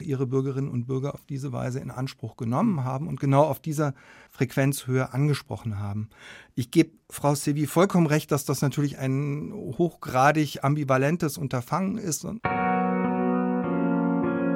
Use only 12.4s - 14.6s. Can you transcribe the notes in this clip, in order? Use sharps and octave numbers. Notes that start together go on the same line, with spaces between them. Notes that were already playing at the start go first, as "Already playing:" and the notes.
F#3 B3 F#4 A#4
F#3 B3
F3 A#3 C#4
F3 A#3 C#4